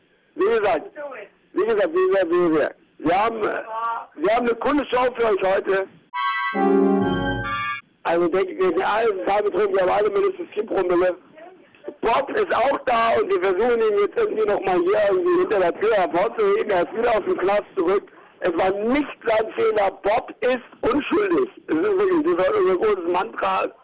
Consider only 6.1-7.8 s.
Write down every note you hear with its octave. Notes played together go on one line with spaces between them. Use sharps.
B5 C#6 E6 G6 B6 C7
G3 G#3 C#4 F4 G4
G#1 A#2 F#3 C#4 G6
D6 F6 G#6 A6 C#7 D#7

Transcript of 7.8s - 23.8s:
Also denke ich, wir sind alle total betrunken, wir alle mindestens vier Promille. Bob ist auch da und wir versuchen ihn jetzt irgendwie nochmal hier irgendwie hinter der Tür hervorzuheben. Er ist wieder aus dem Knast zurück. Es war nicht sein Fehler. Bob ist unschuldig. Es ist wirklich, das unser großes Mantra.